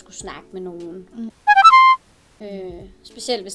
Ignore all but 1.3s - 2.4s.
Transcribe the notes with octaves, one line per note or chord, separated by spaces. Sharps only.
G#5
G5
E6
C6